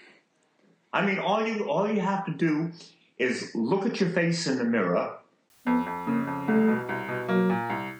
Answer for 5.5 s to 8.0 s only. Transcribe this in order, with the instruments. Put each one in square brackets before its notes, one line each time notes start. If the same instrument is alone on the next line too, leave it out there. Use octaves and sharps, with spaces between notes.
[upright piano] F2 [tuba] B3
[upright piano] F2
[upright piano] C#3 [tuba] A#3
[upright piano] F2
[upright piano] C2 [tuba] A3
[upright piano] B2
C2
B2
[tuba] F#3 [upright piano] A#3
[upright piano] A#2
C2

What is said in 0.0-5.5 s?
I mean, all you all you have to do is look at your face in the mirror